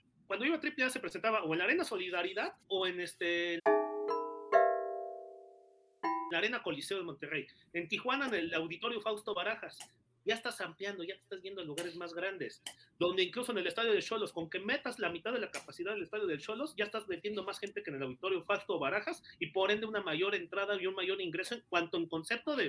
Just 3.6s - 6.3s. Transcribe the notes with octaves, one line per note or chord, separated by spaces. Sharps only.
C#4 D#4 G#4 E5 G#5 A5
A#4 B5
G4 A#4 B4 D5 E5 F5
E4 F4 G5 B5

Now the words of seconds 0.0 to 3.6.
cuando iba a AAA se presentaba o en la Arena Solidaridad o en, este, en